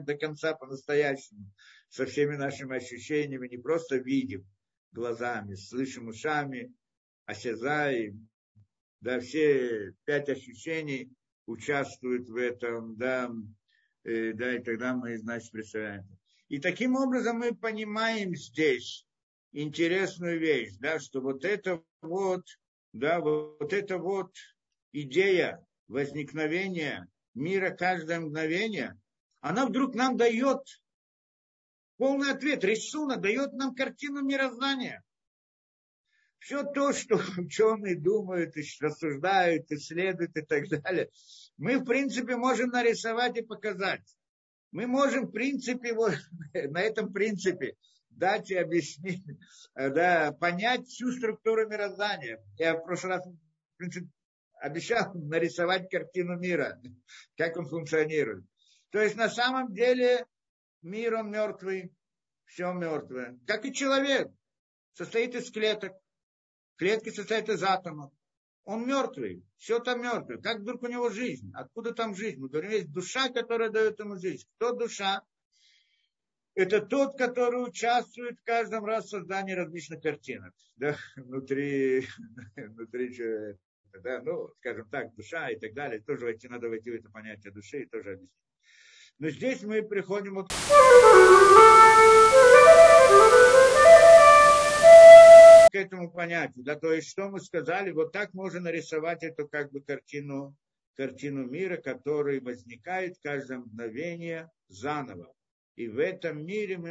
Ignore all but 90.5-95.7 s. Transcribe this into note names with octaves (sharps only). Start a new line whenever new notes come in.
D5
C5
B4
A4
F#4
F#4
G4
G4
A4
C5
B4
D5
E5
E5
D5
C5
G4
A4
B4
C5
D5
E5
D5
E5
D5
D5
E5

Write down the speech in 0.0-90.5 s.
до конца по-настоящему, со всеми нашими ощущениями, не просто видим глазами, слышим ушами, осязаем, да, все пять ощущений участвуют в этом, да, э, да, и тогда мы, значит, представляем. И таким образом мы понимаем здесь, интересную вещь, да, что вот это вот, да, вот это вот идея возникновения мира каждое мгновение, она вдруг нам дает полный ответ, рисунок, дает нам картину мироздания. Все то, что ученые думают, рассуждают, исследуют и так далее, мы, в принципе, можем нарисовать и показать. Мы можем, в принципе, вот, на этом принципе дать и объяснить, э, да, понять всю структуру мироздания. Я в прошлый раз, в принципе, обещал нарисовать картину мира, как он функционирует. То есть на самом деле мир, он мертвый, все мертвое. Как и человек, состоит из клеток. Клетки состоят из атомов. Он мертвый, все там мертвое. Как вдруг у него жизнь? Откуда там жизнь? Мы говорим, есть душа, которая дает ему жизнь. Кто душа? это тот, который участвует в каждом раз в создании различных картинок, да, внутри, внутри да, ну, скажем так, душа и так далее, тоже войти, надо войти в это понятие души и тоже объяснить. Но здесь мы приходим вот